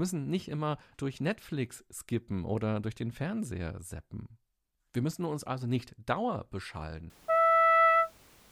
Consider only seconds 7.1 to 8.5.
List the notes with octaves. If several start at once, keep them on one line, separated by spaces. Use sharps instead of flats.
E5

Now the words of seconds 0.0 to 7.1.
müssen nicht immer durch Netflix skippen oder durch den Fernseher seppen. Wir müssen uns also nicht dauerbeschallen